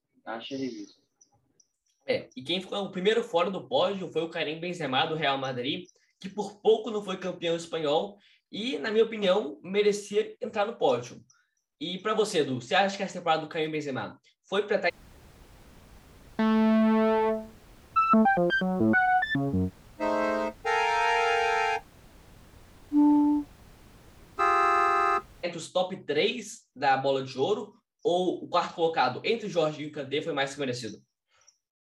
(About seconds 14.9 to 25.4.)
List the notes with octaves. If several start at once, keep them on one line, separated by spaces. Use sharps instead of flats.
A3
E6
A3
G5
F3
G6
F#3
A2
F#5
F#5
A6
C#3
F#2
G#3 A3 D#4 C5 E5
A4 A#4 F5 G5 G#5 A#5
D4
F4 G4 G#4 E6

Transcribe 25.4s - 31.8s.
entre os top 3 da bola de ouro ou o quarto colocado entre Jorginho e Kanté foi mais que merecido?